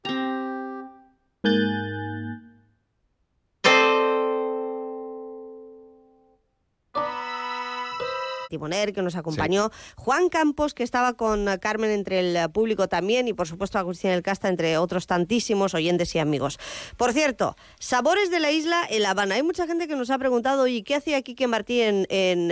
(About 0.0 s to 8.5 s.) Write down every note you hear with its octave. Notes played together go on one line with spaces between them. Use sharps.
C4 G4 A#5
G#2 A#3 G#5 F#6 G6 A6
C4 A4 C5 D5 D#5
B3 D4 D5 A#5 B5 E6
B4 C5 D#5